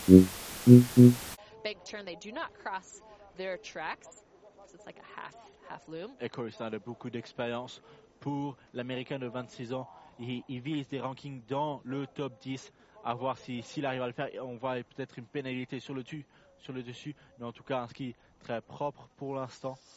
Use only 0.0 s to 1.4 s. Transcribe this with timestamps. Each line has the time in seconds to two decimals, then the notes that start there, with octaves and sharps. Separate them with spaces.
0.09 F#2
0.68 B2
0.97 B2